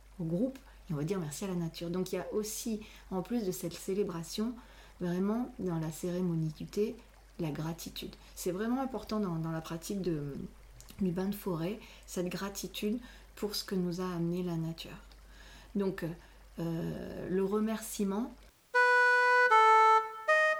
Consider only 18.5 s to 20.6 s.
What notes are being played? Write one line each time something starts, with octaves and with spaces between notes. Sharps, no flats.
B4
A4
D#5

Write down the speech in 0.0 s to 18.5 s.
au groupe, et on va dire merci à la nature. Donc il y a aussi, en plus de cette célébration, vraiment dans la cérémonie du thé, la gratitude. C'est vraiment important dans, la pratique du bain de forêt, cette gratitude pour ce que nous a amené la nature. Donc euh, le remerciement,